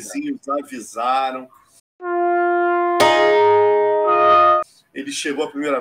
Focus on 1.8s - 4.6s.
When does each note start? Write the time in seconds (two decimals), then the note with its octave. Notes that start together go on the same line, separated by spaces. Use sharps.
2.03 F4
3.00 D#4 G#4
4.06 F4 D#5 D#6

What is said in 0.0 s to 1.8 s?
vizinhos avisaram